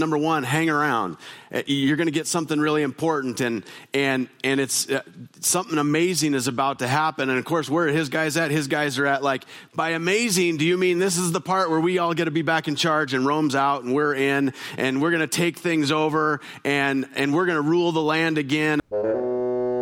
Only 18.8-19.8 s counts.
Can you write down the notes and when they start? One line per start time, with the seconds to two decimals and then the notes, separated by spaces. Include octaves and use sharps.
18.92 G#2
19.03 A2
19.13 B2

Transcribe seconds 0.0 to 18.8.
Number one, hang around. Uh, you're going to get something really important and, and, and it's uh, something amazing is about to happen. And of course, where his guys at? His guys are at like, by amazing, do you mean this is the part where we all get to be back in charge and Rome's out and we're in and we're going to take things over and, and we're going to rule the land again